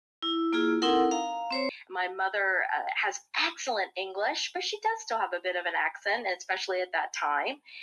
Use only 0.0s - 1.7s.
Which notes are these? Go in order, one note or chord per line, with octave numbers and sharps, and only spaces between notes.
E4
A#3 E4 F4 G#4
C4 D#4 E4 A4 A#4 F#5
F5 A#5
C4 C5 C#5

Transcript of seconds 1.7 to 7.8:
My mother uh, has excellent English, but she does still have a bit of an accent, especially at that time.